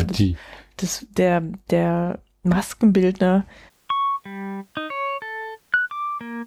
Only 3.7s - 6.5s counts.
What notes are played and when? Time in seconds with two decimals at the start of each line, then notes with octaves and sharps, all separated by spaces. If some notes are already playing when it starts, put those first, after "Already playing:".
3.90 C#6
4.25 G3
4.77 D#4
4.90 C#5
5.22 A4
5.74 F#6
5.91 D6
6.21 A#3